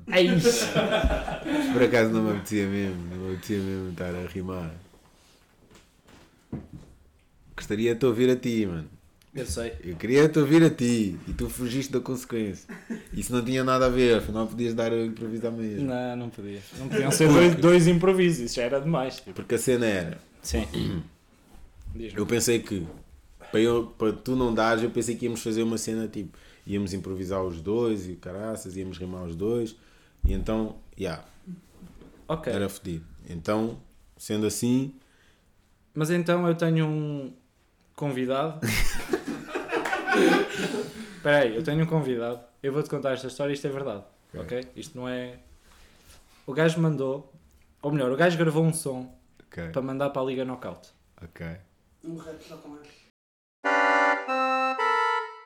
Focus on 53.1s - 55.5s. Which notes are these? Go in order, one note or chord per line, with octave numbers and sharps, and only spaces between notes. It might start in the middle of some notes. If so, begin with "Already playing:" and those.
C#4 D4 G4 B4 D5 F5
C4 E6
A4 A#4 B5